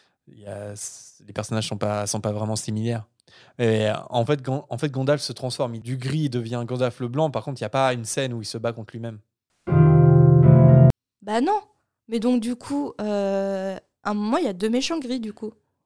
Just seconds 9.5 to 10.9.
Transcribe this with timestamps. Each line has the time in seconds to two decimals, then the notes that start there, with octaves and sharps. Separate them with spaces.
9.67 F2 C3 D#3 F4 G4
10.42 F2 C3 E3 A3
10.68 A#4